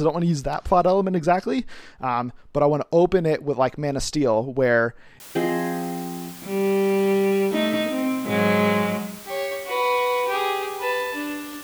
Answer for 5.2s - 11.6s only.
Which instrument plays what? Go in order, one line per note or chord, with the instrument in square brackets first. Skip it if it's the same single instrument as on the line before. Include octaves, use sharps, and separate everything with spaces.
[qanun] F3 C4 G#4 D#5
[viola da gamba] G3
A3 D#4
C4
G#2 F#3 G#3
[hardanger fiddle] G4 C#5
F#4 B4
G4 G#4
B4 A5
D4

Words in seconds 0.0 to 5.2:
I don't want to use that plot element exactly, um, but I want to open it with like Man of Steel, where